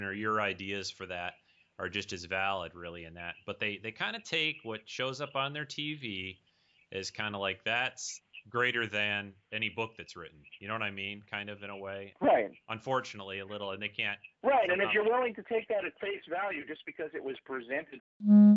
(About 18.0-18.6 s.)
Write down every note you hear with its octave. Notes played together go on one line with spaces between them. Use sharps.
G#3